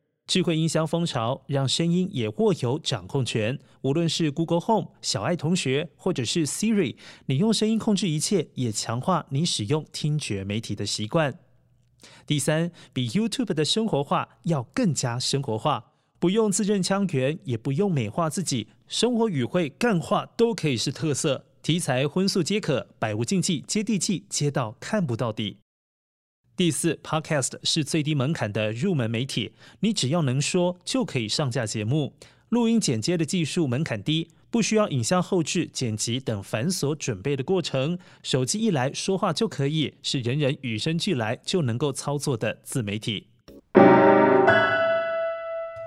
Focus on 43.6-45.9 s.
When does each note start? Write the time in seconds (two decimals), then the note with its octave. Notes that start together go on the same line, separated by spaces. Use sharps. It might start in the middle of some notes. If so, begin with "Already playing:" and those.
43.75 G#2 C3 F#3 D4 D#4 G4
44.47 E5 F#6 G#6